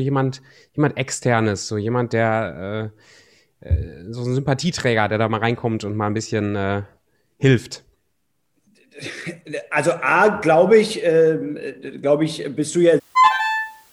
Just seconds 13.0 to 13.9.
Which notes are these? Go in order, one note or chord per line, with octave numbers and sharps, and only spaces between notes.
C6
A5
G5
A5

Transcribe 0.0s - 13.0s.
jemand, jemand externes, so jemand, der äh, äh, so ein Sympathieträger, der da mal reinkommt und mal ein bisschen äh, hilft. Also A, glaube ich, äh, glaube ich, bist du ja